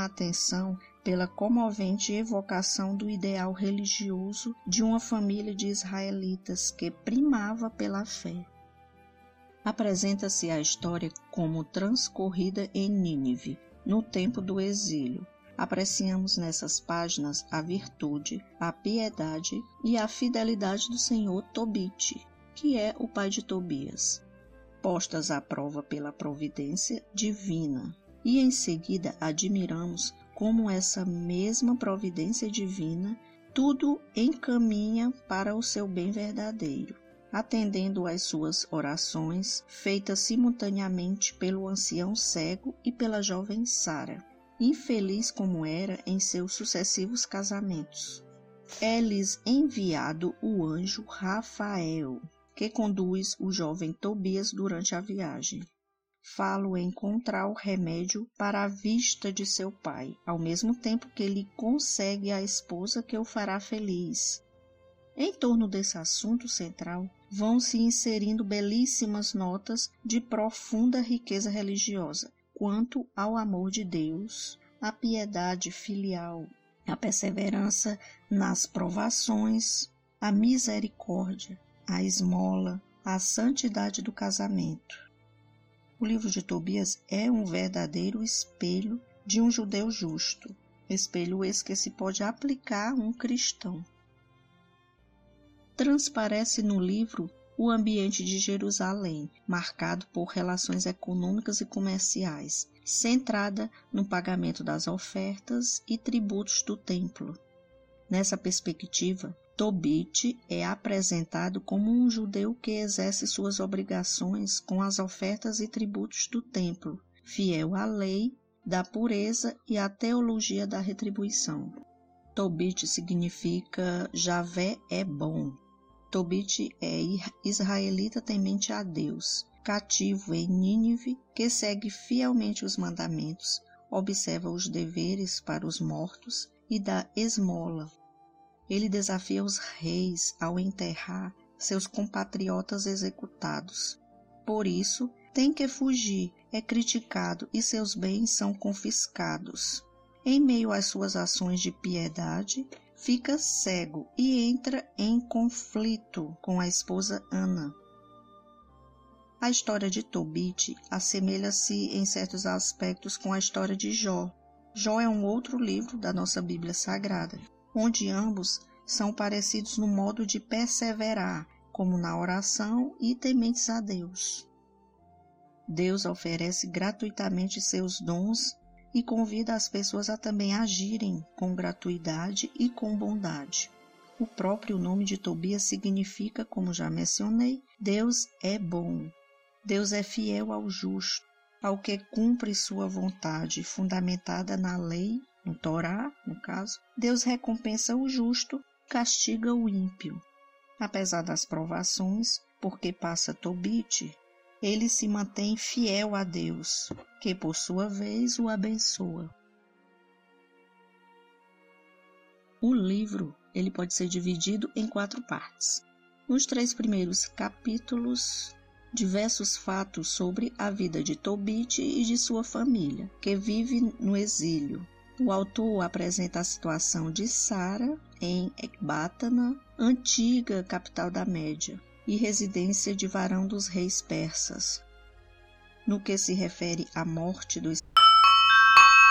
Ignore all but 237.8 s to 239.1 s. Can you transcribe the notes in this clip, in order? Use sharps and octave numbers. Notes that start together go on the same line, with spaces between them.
E6
C#6
G6
C#6